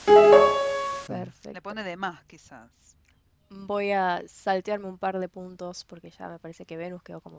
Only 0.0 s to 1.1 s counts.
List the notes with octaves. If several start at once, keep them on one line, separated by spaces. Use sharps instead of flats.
G#4
E5
G#4
C#5